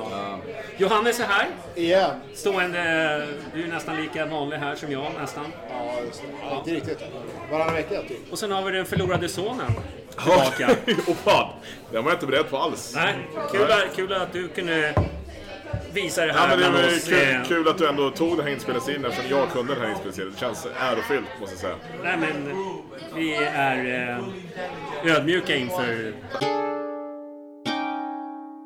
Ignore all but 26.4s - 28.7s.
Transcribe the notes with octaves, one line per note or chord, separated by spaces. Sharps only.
D4 G#4 A4
C#4 D#4 G5 D6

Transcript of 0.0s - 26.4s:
Ja. Johannes är här. Igen. Stående... Du är nästan lika vanlig här som jag, nästan. Ja, just det. Ja, inte riktigt. Varannan vecka typ. Och sen har vi den förlorade sonen. Tillbaka. och fan! Den var jag inte beredd på alls. Nej, kul, att- kul att du kunde visa det Ja, här men det var oss. kul, eh, kul att du ändå tog den här inspelningstiden eftersom jag kunde den här inspelningstiden. Det känns ärofyllt måste jag säga. Nej men vi är eh, ödmjuka inför